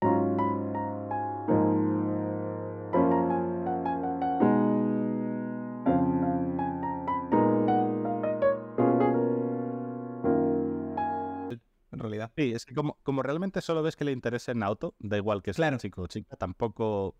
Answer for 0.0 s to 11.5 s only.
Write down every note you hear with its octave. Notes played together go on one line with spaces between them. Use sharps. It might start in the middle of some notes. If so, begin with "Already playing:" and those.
G#2 F#3 C#4 F4 A#5
B5
A#5
G#5
G#2 F3 A#3 D#4
F#2 F3 A#3 C#4 F4 B5
A#5
G#5
F#5
G#5
F#5
F#5
B2 G#3 B3 D#4
F2 C#3 F3 F5
F5
G#5
A#5
B5
A#2 G#3 B3 D#4 A#5
F#5
F5
D#5
C#5
B2 A#3 C#4 F4 G#4
A#4
G#4
A#4
F#2 D#3 A#3 F4
G#5